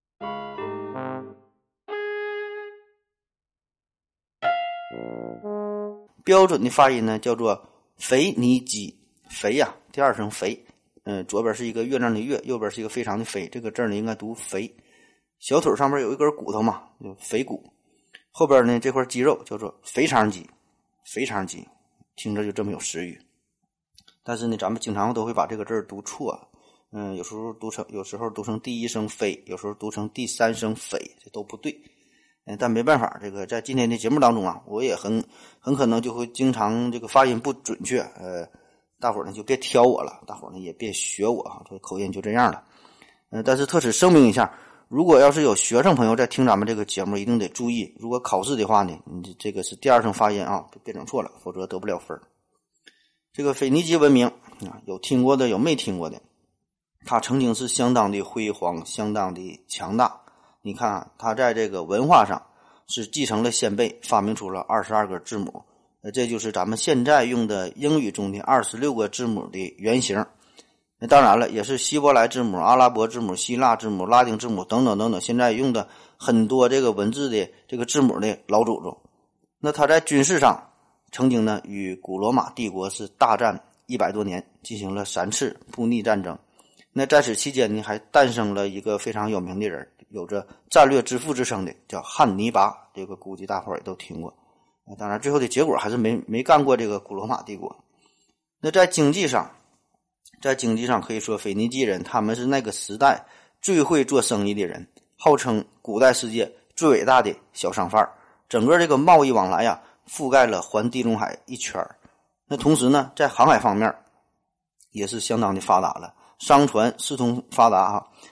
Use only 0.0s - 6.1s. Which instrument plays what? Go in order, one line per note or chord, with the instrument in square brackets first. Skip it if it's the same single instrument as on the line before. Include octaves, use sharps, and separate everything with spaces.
[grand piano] C#2 G#3 C#6 [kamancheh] F5 B5
[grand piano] G#2 A3 [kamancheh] D#4 [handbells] G4
[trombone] C3
[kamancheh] G#4
[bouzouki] E5 F5
[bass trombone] A#1
G#3